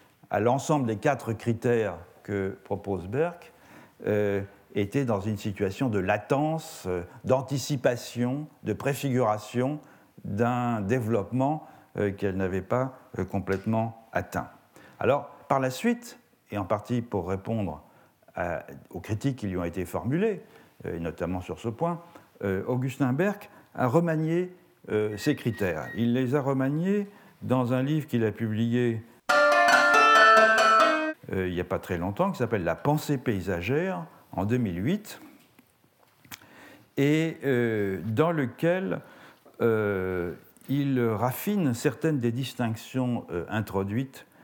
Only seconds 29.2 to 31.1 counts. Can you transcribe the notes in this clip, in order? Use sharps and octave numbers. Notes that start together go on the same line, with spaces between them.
D4 F6
F4
F#6
D4 F6
A4
A3 F#6
A3
A3 F#6
D#4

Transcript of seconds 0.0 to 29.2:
à l'ensemble des quatre critères que propose Berck euh, était dans une situation de latence, euh, d'anticipation, de préfiguration d'un développement euh, qu'elle n'avait pas euh, complètement atteint. Alors, par la suite, et en partie pour répondre aux critiques qui lui ont été formulées, et notamment sur ce point, Augustin Berck a remanié ces critères. Il les a remaniés dans un livre qu'il a publié